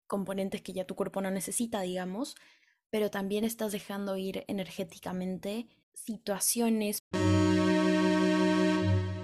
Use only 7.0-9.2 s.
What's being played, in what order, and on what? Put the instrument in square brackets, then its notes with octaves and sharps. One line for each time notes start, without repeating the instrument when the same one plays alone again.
[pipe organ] G2 [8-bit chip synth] F#3 D#4